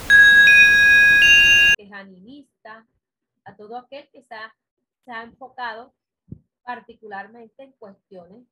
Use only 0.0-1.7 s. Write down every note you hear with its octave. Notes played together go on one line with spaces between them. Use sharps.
G#6
D#7
F7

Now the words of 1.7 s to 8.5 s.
que es animista, a todo aquel que se ha, se ha enfocado particularmente en cuestiones